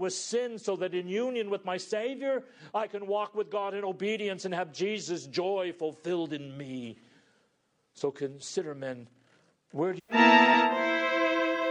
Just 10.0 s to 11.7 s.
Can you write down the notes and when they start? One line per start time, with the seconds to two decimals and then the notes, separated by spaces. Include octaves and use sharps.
10.12 A#3 B3 E4 A#4 A5 A#5
10.70 E4 C5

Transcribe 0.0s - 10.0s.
with sin so that in union with my Savior, I can walk with God in obedience and have Jesus' joy fulfilled in me. So consider, men, where do